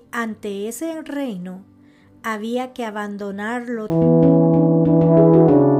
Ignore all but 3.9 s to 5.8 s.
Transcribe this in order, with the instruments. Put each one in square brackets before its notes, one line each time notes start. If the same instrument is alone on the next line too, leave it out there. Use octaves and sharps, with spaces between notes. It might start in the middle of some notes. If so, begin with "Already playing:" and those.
Already playing: [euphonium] E3
[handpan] B3
C#4
D4
[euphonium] E3 [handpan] D4
[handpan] E4
G#4
F#4
[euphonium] C#3 [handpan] D4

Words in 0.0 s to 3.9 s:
ante ese reino había que abandonarlo